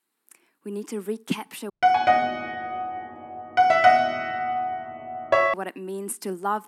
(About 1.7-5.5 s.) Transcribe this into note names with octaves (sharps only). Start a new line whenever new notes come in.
F#5
G#5
D#5 F#5
F#5
E5
D#5 F#5
C#5 E5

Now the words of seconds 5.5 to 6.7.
what it means to love